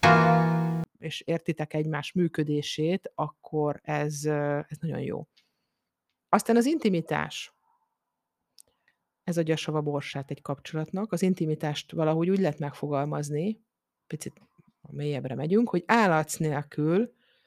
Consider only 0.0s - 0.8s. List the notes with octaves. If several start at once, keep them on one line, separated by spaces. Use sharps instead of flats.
E3 A#3 F4 F#4